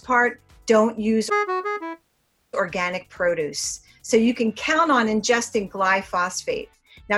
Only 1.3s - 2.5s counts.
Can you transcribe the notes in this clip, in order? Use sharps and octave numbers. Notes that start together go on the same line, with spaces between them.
G#4
F#4
G#4
E4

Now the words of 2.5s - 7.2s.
organic produce. So you can count on ingesting glyphosate. Now,